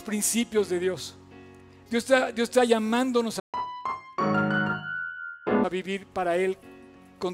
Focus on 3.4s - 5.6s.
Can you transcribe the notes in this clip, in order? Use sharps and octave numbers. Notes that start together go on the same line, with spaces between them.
B5
C6
G#2 D#3 F#3 C#6
F6
F#6
F6
A2 F3 G#3 B3 D4